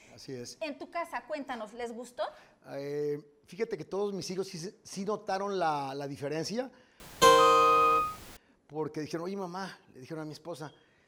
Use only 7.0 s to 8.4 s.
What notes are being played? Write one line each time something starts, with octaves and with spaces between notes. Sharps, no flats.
D#3 C5
D#6